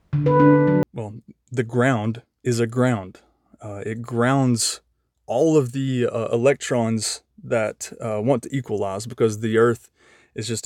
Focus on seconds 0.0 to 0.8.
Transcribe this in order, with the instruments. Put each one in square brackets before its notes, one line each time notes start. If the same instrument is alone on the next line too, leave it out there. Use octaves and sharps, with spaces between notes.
[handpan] D3
B4
D4
F#3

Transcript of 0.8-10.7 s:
well, the ground is a ground. Uh, it grounds all of the uh, electrons that uh, want to equalize because the earth is just